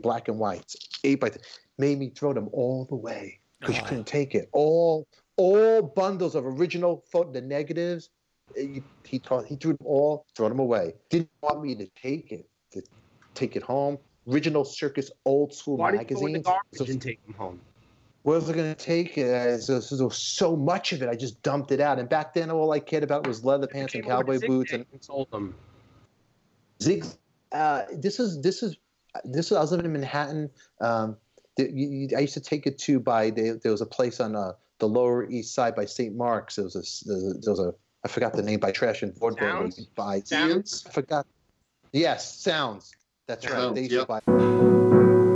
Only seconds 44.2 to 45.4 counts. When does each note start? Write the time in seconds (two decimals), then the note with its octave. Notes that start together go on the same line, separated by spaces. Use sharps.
44.27 A2 F#3 B3
44.59 A2 F#3 B3
44.91 A2 F#3 B3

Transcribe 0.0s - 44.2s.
black and whites, eight by th- made me throw them all the way because you couldn't take it. All all bundles of original photo, the negatives. Eh, he, he taught he threw them all, throw them away. Didn't want me to take it, to take it home. Original Circus old school Why did you go in the garbage So- and take them home? What was I going to take? Uh, so, so, so, so much of it, I just dumped it out. And back then, all I cared about was leather pants and Came over to cowboy boots and sold them. Zig. Uh, this is this is this is. I was living in Manhattan. Um, the, you, you- I used to take it to by there, there was a place on uh, the Lower East Side by St. Mark's. There was a there was a, there was a I forgot the name by Trash and Vaudeville. where Sounds? you Sounds? I forgot. Yes, sounds. That's right. They used to buy